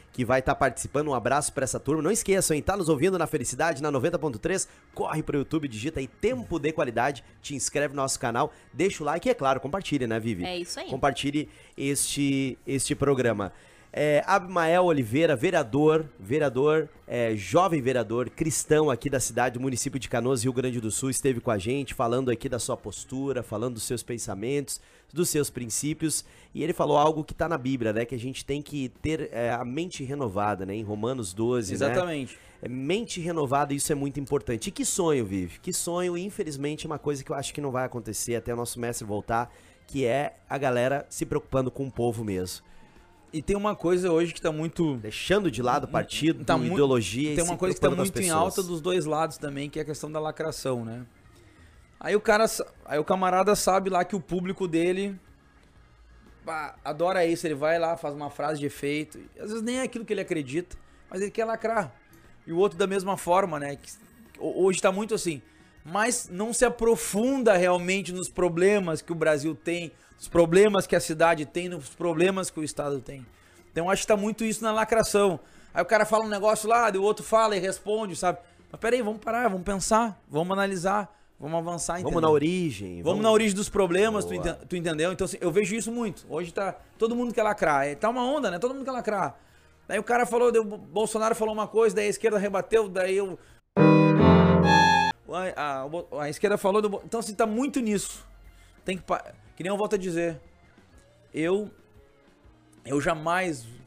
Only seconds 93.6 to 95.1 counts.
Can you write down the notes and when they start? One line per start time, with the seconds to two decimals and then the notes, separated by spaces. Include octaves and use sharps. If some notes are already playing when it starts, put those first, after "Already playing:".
93.77 D#3 G3 B4
94.17 F2 C3 A3
94.64 G#5 A5